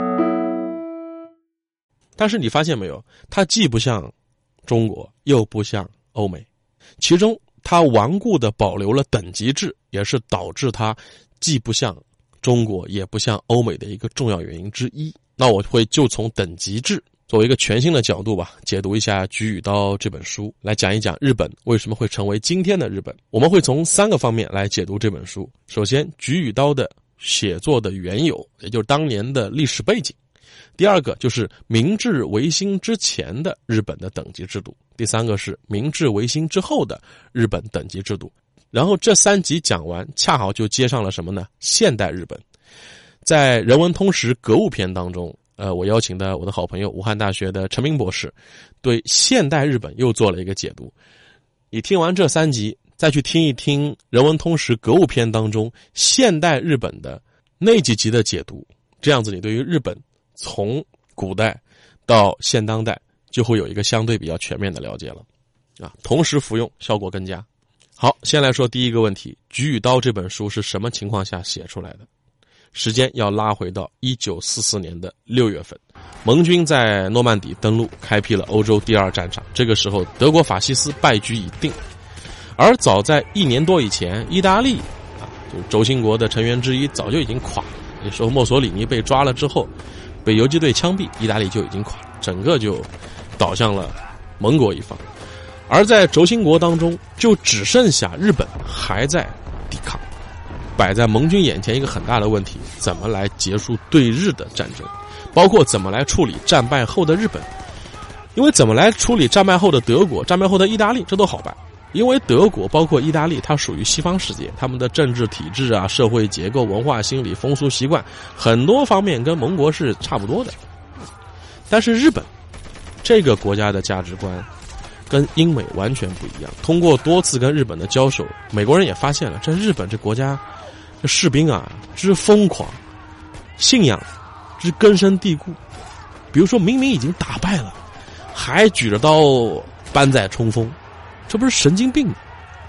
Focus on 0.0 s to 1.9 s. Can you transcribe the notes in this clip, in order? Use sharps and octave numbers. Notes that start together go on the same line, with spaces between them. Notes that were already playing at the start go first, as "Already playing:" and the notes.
Already playing: A2 F#3 B3
E4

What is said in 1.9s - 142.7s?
但是你发现没有，它既不像中国，又不像欧美，其中它顽固的保留了等级制，也是导致它既不像中国，也不像欧美的一个重要原因之一。那我会就从等级制作为一个全新的角度吧，解读一下《菊与刀》这本书，来讲一讲日本为什么会成为今天的日本。我们会从三个方面来解读这本书。首先，《菊与刀》的写作的缘由，也就是当年的历史背景。第二个就是明治维新之前的日本的等级制度，第三个是明治维新之后的日本等级制度。然后这三集讲完，恰好就接上了什么呢？现代日本，在人文通识格物篇当中，呃，我邀请的我的好朋友武汉大学的陈明博士，对现代日本又做了一个解读。你听完这三集，再去听一听人文通识格物篇当中现代日本的。那几集的解读，这样子你对于日本从古代到现当代就会有一个相对比较全面的了解了，啊，同时服用效果更佳。好，先来说第一个问题，《菊与刀》这本书是什么情况下写出来的？时间要拉回到一九四四年的六月份，盟军在诺曼底登陆，开辟了欧洲第二战场。这个时候，德国法西斯败局已定，而早在一年多以前，意大利啊，就是轴心国的成员之一，早就已经垮了。那时候，墨索里尼被抓了之后，被游击队枪毙，意大利就已经垮了，整个就倒向了盟国一方。而在轴心国当中，就只剩下日本还在抵抗。摆在盟军眼前一个很大的问题：怎么来结束对日的战争？包括怎么来处理战败后的日本？因为怎么来处理战败后的德国、战败后的意大利，这都好办。因为德国包括意大利，它属于西方世界，他们的政治体制啊、社会结构、文化、心理、风俗习惯，很多方面跟盟国是差不多的。但是日本这个国家的价值观跟英美完全不一样。通过多次跟日本的交手，美国人也发现了，这日本这国家。这士兵啊，之疯狂，信仰之根深蒂固。比如说明明已经打败了，还举着刀搬在冲锋，这不是神经病吗？